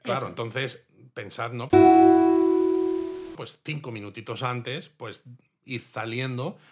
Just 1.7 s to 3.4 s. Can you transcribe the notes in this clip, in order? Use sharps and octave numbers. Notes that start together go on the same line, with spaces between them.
E4 F#4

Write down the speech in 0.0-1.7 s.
Claro, entonces pensad, ¿no?